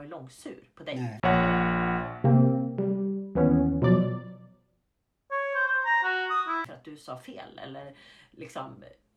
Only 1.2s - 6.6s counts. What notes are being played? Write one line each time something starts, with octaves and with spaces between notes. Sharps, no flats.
A#1 C#5 F#5
C3 A#3 C4
G3
D#2 E3 B3 C#4
B2 F3 F#3 D5
C#5
C5
C5
A#5
F#4
D#6
E4